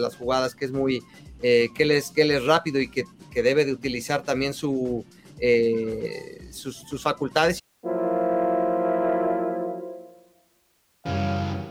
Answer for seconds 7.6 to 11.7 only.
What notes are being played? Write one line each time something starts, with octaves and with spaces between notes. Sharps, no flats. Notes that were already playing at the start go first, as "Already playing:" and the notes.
F3 F#3 A#3 E4 F4
F#2 C#3 E3 G3 C#4 F5